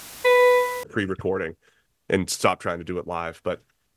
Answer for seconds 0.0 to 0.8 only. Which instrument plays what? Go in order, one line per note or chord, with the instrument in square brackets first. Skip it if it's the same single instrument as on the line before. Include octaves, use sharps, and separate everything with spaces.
[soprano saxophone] B4